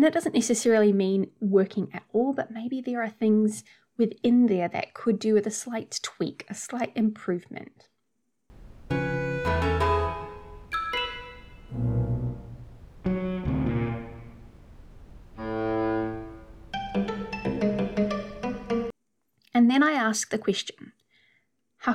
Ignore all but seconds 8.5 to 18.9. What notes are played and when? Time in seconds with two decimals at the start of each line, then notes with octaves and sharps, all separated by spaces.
8.91 C#3 F3 C#4 B4
9.45 E2 A2 G3 A3
9.62 C#4 A4 A#4
9.80 E3 G#4 C5 A5
10.72 E6 G#6 D7
10.93 B4 C7 E7
11.71 B1 A#2
13.06 F#3
13.45 D2 C3
13.66 A#2
15.38 A2
16.74 G5
16.95 G2
17.08 A4
17.33 A5
17.45 C2
17.62 G#3
17.79 G2
17.97 G#3
18.11 D5
18.43 B3
18.70 A#3